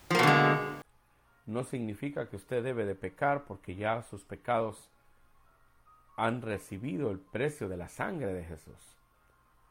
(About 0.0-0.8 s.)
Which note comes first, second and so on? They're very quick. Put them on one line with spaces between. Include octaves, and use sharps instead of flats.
F3 A#3 B2 D3 G#3